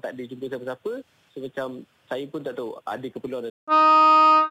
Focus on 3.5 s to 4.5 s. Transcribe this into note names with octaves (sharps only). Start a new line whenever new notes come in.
D#4